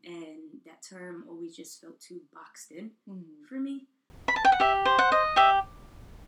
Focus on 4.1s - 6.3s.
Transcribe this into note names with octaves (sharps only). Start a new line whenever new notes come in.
B5
A5
G5
F#5
G4 E5
C5
F#5
D#5
G4 E5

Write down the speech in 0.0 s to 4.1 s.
and that term always just felt too boxed in. Mm-hmm. for me.